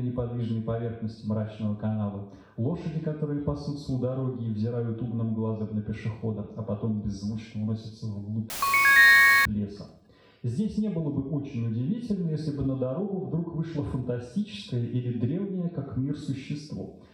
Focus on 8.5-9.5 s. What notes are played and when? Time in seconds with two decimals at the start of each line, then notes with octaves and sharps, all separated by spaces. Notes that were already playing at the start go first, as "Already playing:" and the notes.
8.62 C#6
8.74 C#7
8.85 G#6
8.96 A#6